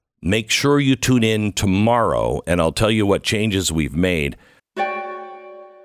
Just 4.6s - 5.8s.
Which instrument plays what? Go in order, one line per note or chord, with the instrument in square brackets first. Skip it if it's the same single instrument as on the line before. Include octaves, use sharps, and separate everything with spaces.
[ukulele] F#4 C#5 D5 G5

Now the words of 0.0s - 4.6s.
Make sure you tune in tomorrow, and I'll tell you what changes we've made.